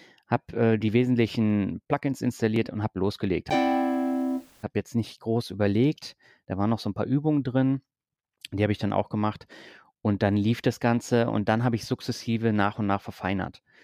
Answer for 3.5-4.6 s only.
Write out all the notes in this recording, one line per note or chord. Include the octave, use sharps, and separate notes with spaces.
C4 C#4 E4 D5 F#5 G5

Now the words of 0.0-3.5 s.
habe äh, die wesentlichen Plugins installiert und habe losgelegt.